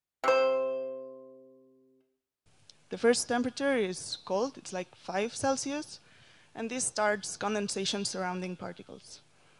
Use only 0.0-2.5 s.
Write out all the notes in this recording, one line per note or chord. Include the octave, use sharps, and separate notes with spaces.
C3 C5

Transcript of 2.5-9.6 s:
The first temperature is cold, it's like 5 Celsius and this starts condensation surrounding particles,